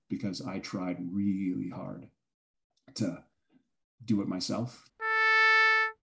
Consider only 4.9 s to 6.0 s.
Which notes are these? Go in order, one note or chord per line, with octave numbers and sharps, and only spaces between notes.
A4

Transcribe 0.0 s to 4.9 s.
because I tried really hard to do it myself,